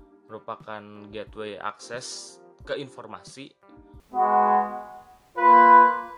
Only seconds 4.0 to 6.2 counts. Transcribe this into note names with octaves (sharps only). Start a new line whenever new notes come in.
G#3 B3 F#4
A#3 F4 B4